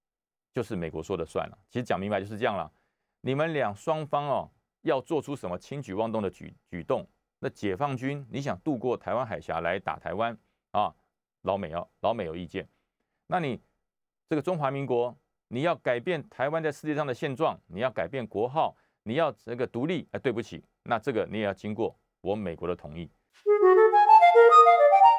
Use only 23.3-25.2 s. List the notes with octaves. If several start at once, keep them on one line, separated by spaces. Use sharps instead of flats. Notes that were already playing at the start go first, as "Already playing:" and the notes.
G#4
F#4
A4
G#5
A5
F5
A#4
D#6
F5
D5
G5
A#5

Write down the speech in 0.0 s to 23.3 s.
就是美国说的算了，其实讲明白就是这样了。你们两双方哦，要做出什么轻举妄动的举举动，那解放军你想渡过台湾海峡来打台湾啊，老美要老美有意见。那你这个中华民国，你要改变台湾在世界上的现状，你要改变国号，你要这个独立，哎，对不起，那这个你也要经过我美国的同意。